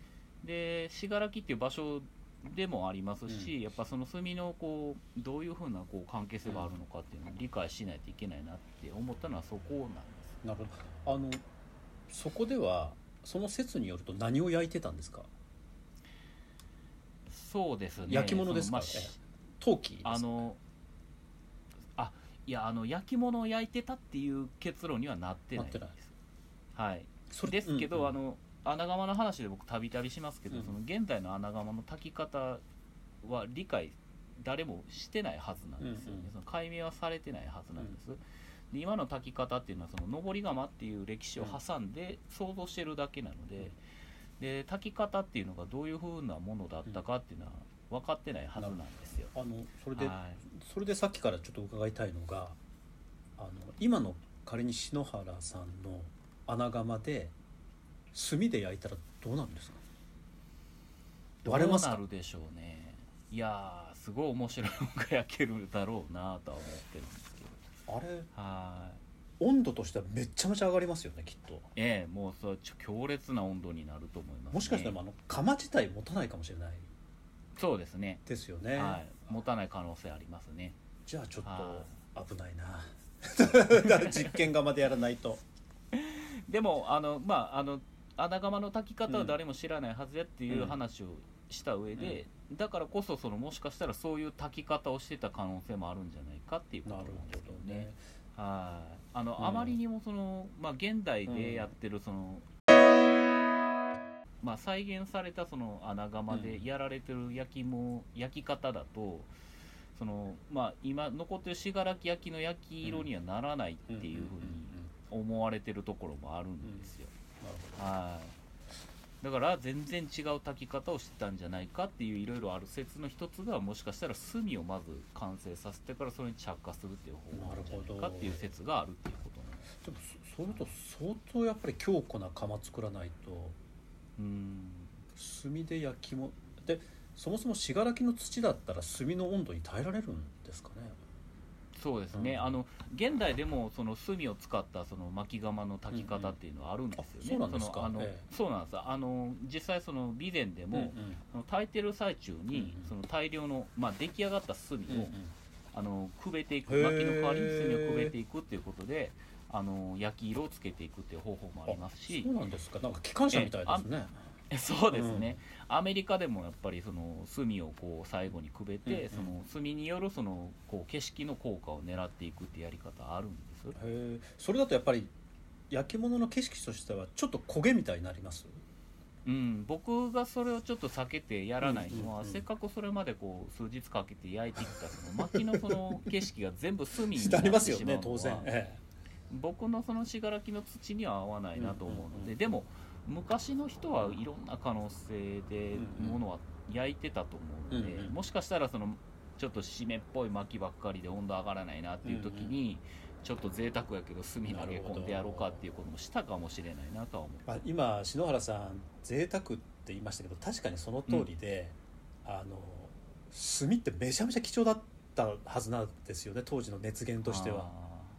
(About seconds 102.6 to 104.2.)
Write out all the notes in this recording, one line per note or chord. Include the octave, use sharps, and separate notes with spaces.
B3 E4 C#5 D#5